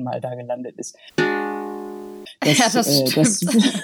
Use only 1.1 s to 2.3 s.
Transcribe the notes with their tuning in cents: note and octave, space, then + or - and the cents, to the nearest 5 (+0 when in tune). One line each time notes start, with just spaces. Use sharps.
G#3 +0 D4 +0 F#4 -25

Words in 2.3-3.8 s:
Das, ja, das, äh, das